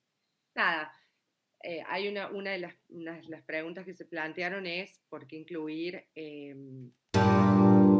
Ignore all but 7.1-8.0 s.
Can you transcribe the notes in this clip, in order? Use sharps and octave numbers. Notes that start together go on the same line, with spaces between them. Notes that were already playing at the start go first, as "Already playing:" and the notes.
G2 A#2 G3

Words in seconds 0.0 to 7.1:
nada, eh, hay una, una, de las, las, preguntas que se plantearon es por qué incluir em,